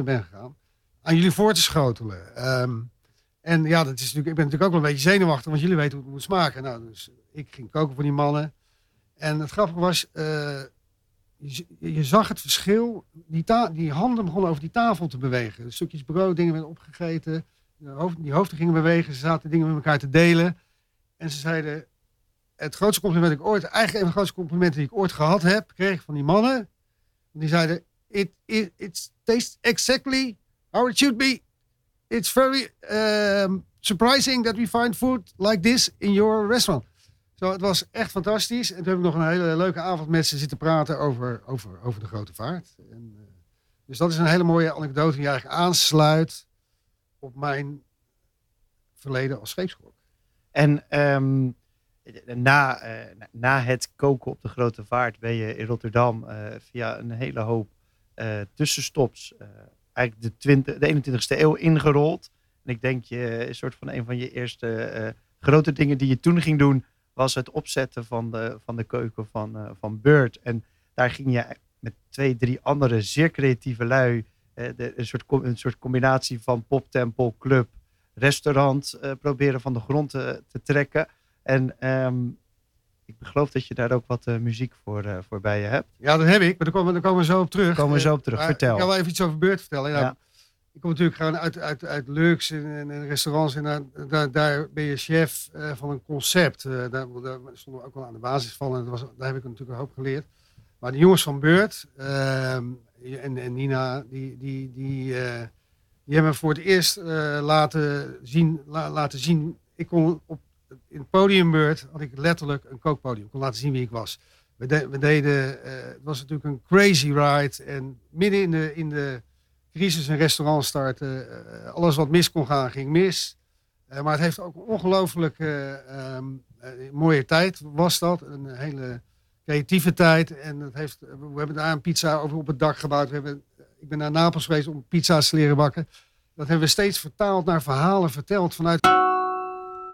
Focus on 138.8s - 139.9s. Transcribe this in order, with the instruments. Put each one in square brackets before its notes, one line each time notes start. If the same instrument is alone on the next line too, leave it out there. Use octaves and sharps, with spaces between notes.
[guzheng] F#4 [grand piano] E6